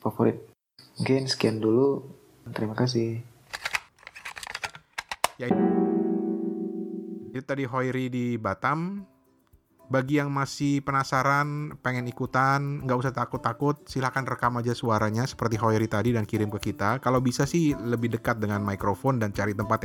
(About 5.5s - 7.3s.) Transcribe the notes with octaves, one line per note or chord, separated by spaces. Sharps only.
F#3 G#3 A#3 E4 F#4 G4